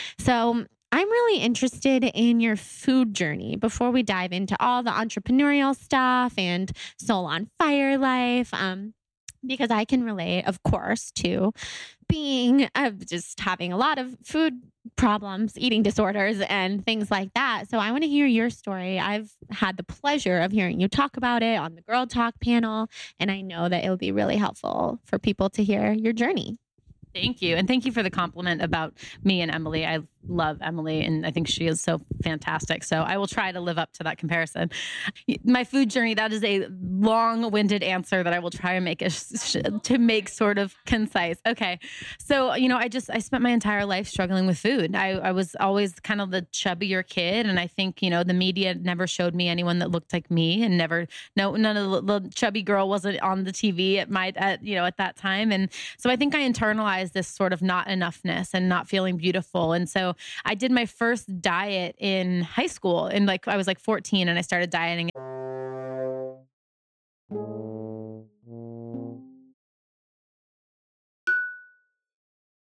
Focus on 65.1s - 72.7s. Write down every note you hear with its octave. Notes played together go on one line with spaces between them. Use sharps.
C3
A2 G#3 G#4
A#2
C4
F#6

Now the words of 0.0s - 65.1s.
So I'm really interested in your food journey before we dive into all the entrepreneurial stuff and soul on fire life. Um, because I can relate, of course, to being uh, just having a lot of food problems, eating disorders, and things like that. So I want to hear your story. I've had the pleasure of hearing you talk about it on the Girl Talk panel, and I know that it'll be really helpful for people to hear your journey. Thank you. And thank you for the compliment about me and Emily. I love Emily and I think she is so fantastic. So I will try to live up to that comparison. My food journey, that is a long winded answer that I will try and make a, to make sort of concise. Okay. So, you know, I just, I spent my entire life struggling with food. I, I was always kind of the chubbier kid. And I think, you know, the media never showed me anyone that looked like me and never, no, none of the, the chubby girl wasn't on the TV at my, at, you know, at that time. And so I think I internalized this sort of not enoughness and not feeling beautiful. And so I did my first diet in high school and like I was like 14 and I started dieting.